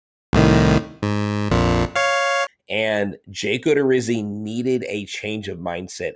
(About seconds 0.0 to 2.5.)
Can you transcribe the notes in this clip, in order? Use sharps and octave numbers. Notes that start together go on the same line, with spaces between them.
C2 A2 D#3
G#2
A#1 F2 A#2
C#5 F5